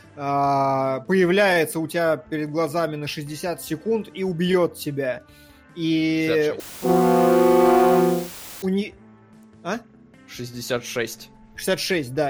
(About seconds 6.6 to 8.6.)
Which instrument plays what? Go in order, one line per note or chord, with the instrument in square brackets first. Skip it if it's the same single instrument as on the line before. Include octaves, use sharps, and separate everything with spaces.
[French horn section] F3 B3 F#4